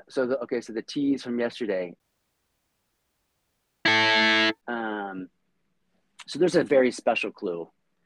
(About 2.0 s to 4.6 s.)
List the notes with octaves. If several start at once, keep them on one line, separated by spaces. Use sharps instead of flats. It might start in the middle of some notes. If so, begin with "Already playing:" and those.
E4 A4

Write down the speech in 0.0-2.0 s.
So the, okay, so the tease from yesterday.